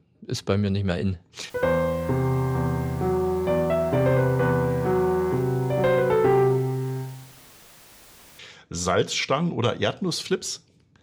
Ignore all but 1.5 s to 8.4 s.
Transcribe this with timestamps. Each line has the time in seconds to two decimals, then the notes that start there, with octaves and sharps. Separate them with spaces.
1.54 B4
1.63 E2 C5
2.09 C3
2.55 E2
3.01 F#3
3.47 E2 D5
3.70 E5
3.93 C3 D5
4.06 C5
4.16 B4
4.39 E2 B4
4.85 F#3
5.32 C3
5.70 D5
5.77 F#3
5.84 C5
5.98 B4
6.10 A4
6.24 C3 G4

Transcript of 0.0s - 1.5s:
ist bei mir nicht mehr in.